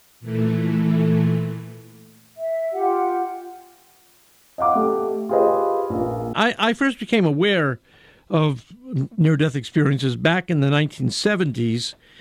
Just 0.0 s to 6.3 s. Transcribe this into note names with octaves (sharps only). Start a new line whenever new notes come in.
A#2 E3 A3
E5
F4 G4 F#5
D#5 F5 F#5 D6
A3 G4
F4 G4 G#4 B4 C5 D#5
A#1 A#3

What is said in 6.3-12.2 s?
I, I first became aware of near death experiences back in the 1970s.